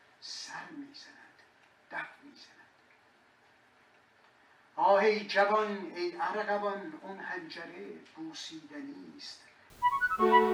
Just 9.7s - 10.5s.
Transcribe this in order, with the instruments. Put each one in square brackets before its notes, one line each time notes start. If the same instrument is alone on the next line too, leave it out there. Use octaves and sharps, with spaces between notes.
[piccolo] B5
C#6
F#6
E6
[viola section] A3 F#4 A4 [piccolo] C#6
[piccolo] B5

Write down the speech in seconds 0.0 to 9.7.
سر می زند دف می زند آه ای جوان ای ارغوان اون هنجره بوسیدنی است.